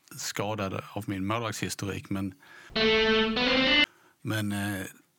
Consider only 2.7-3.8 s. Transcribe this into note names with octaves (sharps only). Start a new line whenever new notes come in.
A3
B3
C4
C4
D4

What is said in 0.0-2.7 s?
skadad av min målvaktshistorik men,